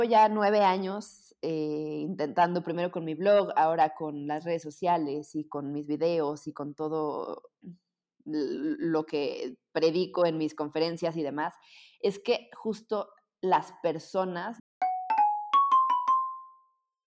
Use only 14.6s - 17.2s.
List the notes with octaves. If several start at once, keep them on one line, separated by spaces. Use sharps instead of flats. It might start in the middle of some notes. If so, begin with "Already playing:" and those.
F#5
A5
G#5
C#6
C6
B5
C6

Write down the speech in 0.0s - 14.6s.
ya nueve años eh, intentando, primero con mi blog, ahora con las redes sociales y con mis videos y con todo lo que predico en mis conferencias y demás, es que justo las personas